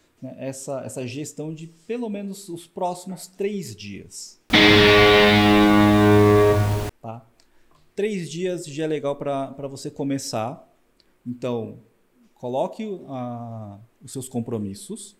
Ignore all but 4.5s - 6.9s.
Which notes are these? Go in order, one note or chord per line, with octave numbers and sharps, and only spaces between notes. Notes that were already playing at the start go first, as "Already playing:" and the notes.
G#2 G#3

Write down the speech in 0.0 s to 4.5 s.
né, essa, essa gestão de pelo menos os próximos três dias.